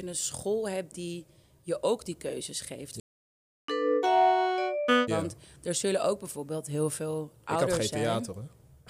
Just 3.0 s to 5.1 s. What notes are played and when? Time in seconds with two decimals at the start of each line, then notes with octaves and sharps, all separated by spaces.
3.68 D4 A4 B4
4.03 F#4 E5 F#5 A#5
4.58 D5
4.88 B3